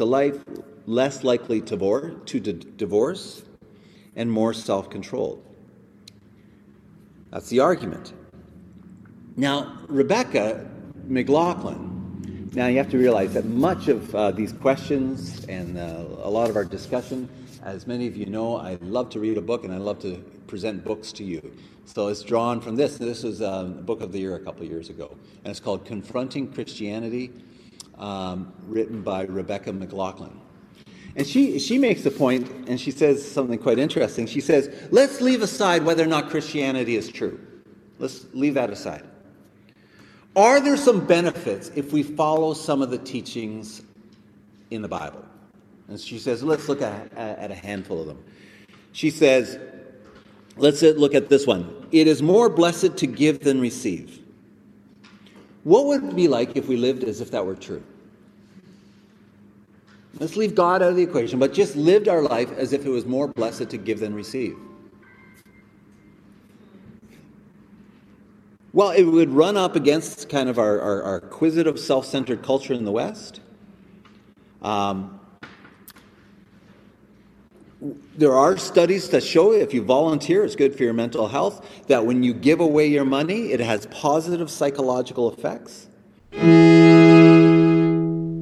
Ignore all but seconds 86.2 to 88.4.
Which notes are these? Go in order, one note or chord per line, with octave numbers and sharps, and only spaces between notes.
E3 G#4